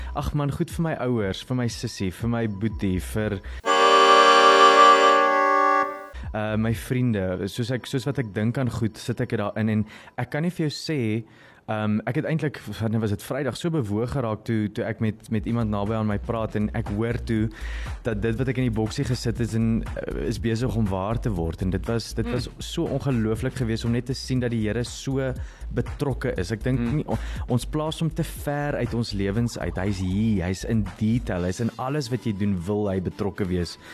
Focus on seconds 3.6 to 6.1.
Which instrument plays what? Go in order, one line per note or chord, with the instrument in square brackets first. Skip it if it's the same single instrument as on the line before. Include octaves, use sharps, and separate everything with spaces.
[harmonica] G3 A#3 [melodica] D4 G4 C#5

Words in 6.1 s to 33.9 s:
uh, my vriende. Soos ek soos wat ek dink aan goed sit ek dit daarin en ek kan nie vir jou sê Ehm um, ek het eintlik wanneer was dit Vrydag so bewoog geraak toe toe ek met met iemand naby aan my praat en ek hoor toe dat dit wat ek in die boksie gesit het en uh, is besig om waar te word en dit was dit was mm. so ongelooflik geweest om net te sien dat die Here so betrokke is. Ek dink mm. ons plaas hom te ver uit ons lewens uit. Hy's hier, hy's in detail, hy's in alles wat jy doen wil hy betrokke wees.